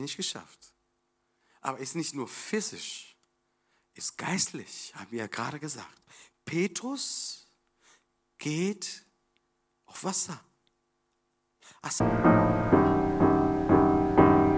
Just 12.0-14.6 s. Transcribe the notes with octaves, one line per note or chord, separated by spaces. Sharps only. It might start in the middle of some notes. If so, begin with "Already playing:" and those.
Already playing: A#1 A2 F3 A#3 D#4
A#1 A2 F3 A#3 D#4
F#2 D#3 G3
F#2 D#3 G3
F#2 D#3 G3
F#2 D#3 G3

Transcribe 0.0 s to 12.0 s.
nicht geschafft. Aber ist nicht nur physisch, ist geistlich, haben wir ja gerade gesagt. Petrus geht auf Wasser. Hast